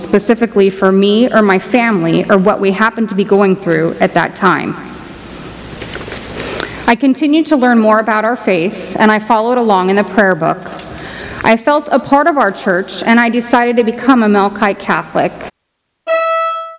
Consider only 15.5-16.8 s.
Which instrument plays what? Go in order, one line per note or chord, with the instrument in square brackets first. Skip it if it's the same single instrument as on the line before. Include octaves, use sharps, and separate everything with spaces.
[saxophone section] E5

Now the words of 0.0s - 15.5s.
specifically for me or my family or what we happen to be going through at that time. I continued to learn more about our faith, and I followed along in the prayer book. I felt a part of our church, and I decided to become a Melkite Catholic.